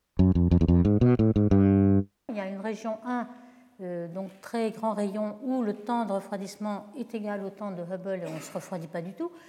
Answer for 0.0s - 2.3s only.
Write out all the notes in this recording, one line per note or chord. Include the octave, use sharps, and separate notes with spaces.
F#2
F2
F2
E2
F2
G#2
B2
A2
G#2
G2